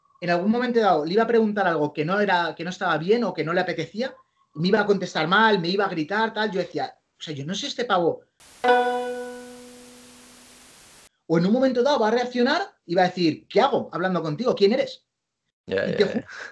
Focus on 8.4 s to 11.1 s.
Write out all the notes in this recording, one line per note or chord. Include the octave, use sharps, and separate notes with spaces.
B3 B4